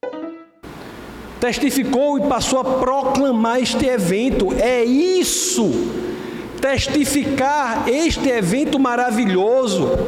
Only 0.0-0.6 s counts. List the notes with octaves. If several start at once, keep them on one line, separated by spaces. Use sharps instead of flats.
B4
D#4
E4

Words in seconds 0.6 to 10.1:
testificou e passou a proclamar este evento. É isso, testificar este evento maravilhoso